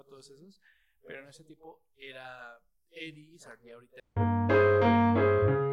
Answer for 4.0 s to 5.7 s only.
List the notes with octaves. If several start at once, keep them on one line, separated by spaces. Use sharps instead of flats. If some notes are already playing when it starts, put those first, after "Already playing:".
G2 A#3
C#4 E4 G#4 C5
A#3
C#4 E4 G#4 C5
G2
C#3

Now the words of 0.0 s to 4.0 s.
a todos esos, pero en ese tipo era Eddie Izzard y ahorita